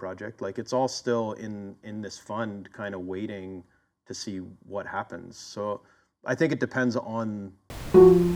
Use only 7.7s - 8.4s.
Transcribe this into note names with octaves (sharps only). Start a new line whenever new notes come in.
F3 F#4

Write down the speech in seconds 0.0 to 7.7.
project. Like it's all still in in this fund, kind of waiting to see what happens. So I think it depends on